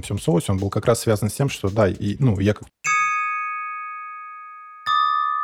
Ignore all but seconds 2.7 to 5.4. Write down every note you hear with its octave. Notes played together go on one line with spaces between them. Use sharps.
D#6 G#6 C#7 D#7 E7
D6 D#6 A6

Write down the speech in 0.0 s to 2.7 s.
всем соусе, он был как раз связан с тем, что да, и, ну, я как